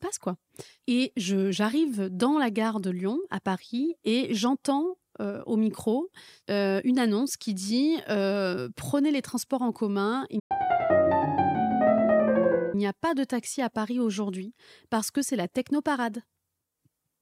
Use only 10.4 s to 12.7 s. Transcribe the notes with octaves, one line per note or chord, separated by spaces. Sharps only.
G5
F#5
F5
E5
F#2 D#5
F#2 A5
D3 G#5
F#2 G5
A3 F#5
C4 F#5
D#5
A3 E5
E5
F#3
D#5
A3 D5
C5
F3 C#5
C5
F3 B4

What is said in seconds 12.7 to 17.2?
n'y a pas de taxi à Paris aujourd'hui parce que c'est la technoparade.